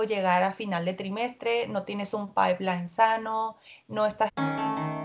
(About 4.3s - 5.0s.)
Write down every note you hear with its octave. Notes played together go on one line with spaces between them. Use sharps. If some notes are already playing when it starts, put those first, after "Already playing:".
D#3 C#4
A3
D#3